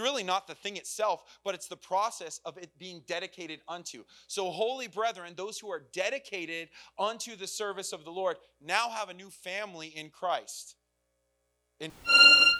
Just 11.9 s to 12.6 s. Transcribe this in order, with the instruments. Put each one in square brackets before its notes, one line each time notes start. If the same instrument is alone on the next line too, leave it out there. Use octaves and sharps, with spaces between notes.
[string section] F6